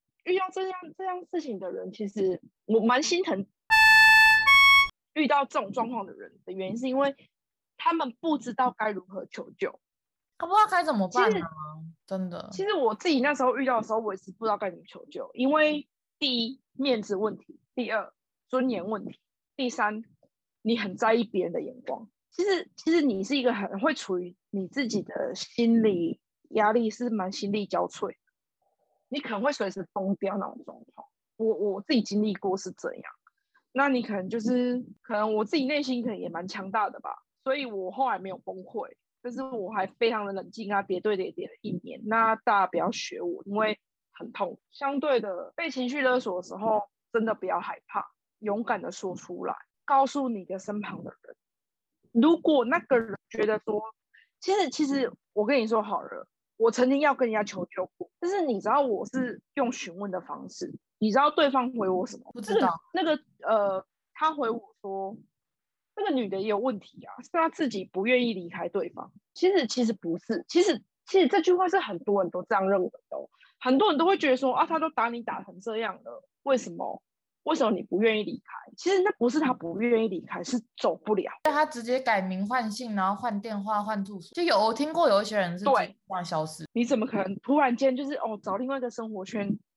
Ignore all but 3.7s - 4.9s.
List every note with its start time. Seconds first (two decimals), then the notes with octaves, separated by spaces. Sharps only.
3.71 A5
4.47 C#6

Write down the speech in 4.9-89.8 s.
遇到这种状况的人的原因，是因为他们不知道该如何求救，他不知道该怎么办呢？真的。其实我自己那时候遇到的时候，我也是不知道该怎么求救，因为第一面子问题，第二。尊严问题。第三，你很在意别人的眼光。其实，其实你是一个很会处于你自己的心理压力，是蛮心力交瘁。你可能会随时崩掉那种状况。我我自己经历过是这样。那你可能就是，可能我自己内心可能也蛮强大的吧。所以我后来没有崩溃，但是我还非常的冷静啊，叠对叠叠了一年。那大家不要学我，因为很痛。相对的，被情绪勒索的时候，真的不要害怕。勇敢的说出来，告诉你的身旁的人。如果那个人觉得说，其实其实我跟你说好了，我曾经要跟人家求救过，但是你知道我是用询问的方式，你知道对方回我什么？不知道。那个呃，他回我说，那个女的也有问题啊，是她自己不愿意离开对方。其实其实不是，其实其实这句话是很多人都这样认为的，很多人都会觉得说啊，他都打你打成这样了，为什么？为什么你不愿意离开？其实那不是他不愿意离开，是走不了。他直接改名换姓，然后换电话、换住所。就有我听过有一些人是突然消失。你怎么可能突然间就是哦找另外一个生活圈？